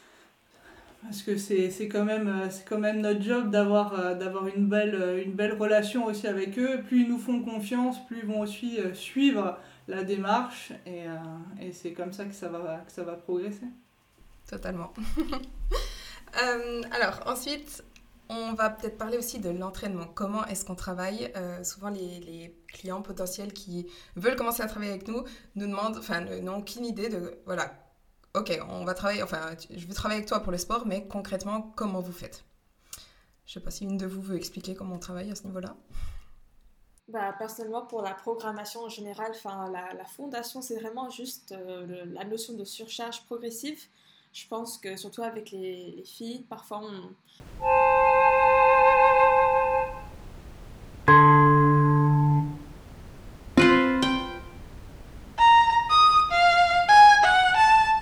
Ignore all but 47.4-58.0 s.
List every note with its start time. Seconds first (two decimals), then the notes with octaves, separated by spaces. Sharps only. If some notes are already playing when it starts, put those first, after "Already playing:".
47.60 C5 G#5 A5
51.08 D3 A4 C6 G#6
53.57 C4 F4 B4 C5
54.02 G5
55.38 A#5
55.90 D#6
56.31 F5
56.88 G#5
57.23 F#5
57.57 A5